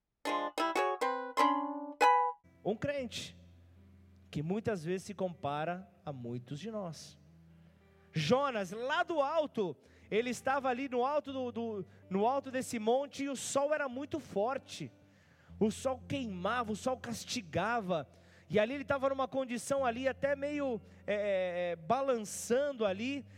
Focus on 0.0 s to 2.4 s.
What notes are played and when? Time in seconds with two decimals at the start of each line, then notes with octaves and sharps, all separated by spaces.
0.25 F3 G#3 D4
0.58 G3 E4
0.75 F#4 G#4 C#5
1.01 C4 B4
1.37 C#4 D4 B5 C6
2.01 B4 G#5 B5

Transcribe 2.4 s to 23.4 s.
um crente que muitas vezes se compara a muitos de nós. Jonas, lá do alto, ele estava ali no alto, do, do, no alto desse monte e o sol era muito forte. O sol queimava, o sol castigava. E ali ele estava numa condição ali até meio é, é, é balançando ali.